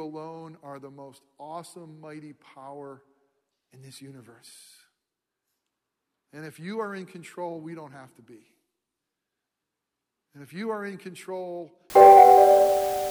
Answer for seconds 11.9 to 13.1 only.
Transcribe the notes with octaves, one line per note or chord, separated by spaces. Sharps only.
G4 B4 D5 G5
F#5
D5
D5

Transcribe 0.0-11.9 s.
alone are the most awesome, mighty power in this universe. And if you are in control, we don't have to be. And if you are in control,